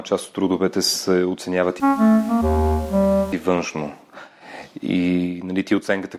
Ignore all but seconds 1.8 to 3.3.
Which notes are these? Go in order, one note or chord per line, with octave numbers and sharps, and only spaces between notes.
C#4
A3
A#3
D#2
G3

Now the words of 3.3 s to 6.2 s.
и външно. И нали, ти оценката,